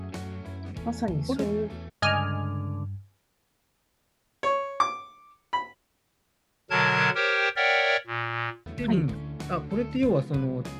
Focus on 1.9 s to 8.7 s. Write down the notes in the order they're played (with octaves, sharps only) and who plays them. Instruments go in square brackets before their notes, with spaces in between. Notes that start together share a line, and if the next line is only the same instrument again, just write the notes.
[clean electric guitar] C#2 D3 D5 [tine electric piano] G2 [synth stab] D#5 G#5 F6
[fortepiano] C#5
D6
B5
[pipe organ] B2 D3 F#3 A#4 A5 G#6
G4 A#4 C5 C#5 G5
A#4 C#5 D5 E5 F#5 G5
A#2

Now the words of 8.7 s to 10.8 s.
はい、あこれって要はその